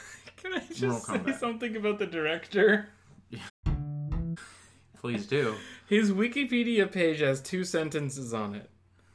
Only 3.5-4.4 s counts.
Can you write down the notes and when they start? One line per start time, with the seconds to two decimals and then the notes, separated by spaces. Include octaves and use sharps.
3.66 D3
4.12 E3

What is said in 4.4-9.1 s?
please do. His Wikipedia page has two sentences on it.